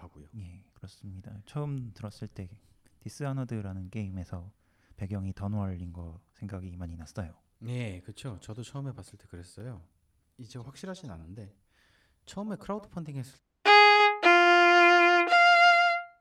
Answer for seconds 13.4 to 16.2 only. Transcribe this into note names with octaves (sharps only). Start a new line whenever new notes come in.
G#4
F4
F5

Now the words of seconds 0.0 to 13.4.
하고요. 예, 그렇습니다. 처음 들었을 때 Dishonored라는 게임에서 배경이 Dunwall인 거 생각이 많이 났어요. 네, 그렇죠. 저도 처음에 봤을 때 그랬어요. 이제 확실하진 않은데 처음에 크라우드 펀딩 했을